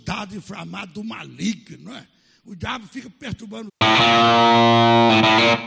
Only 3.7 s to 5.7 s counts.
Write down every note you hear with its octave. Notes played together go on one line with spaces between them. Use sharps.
A2
B2
A#2
A2
A2
A#2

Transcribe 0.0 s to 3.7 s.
dados inflamados do maligno, não é? O diabo fica perturbando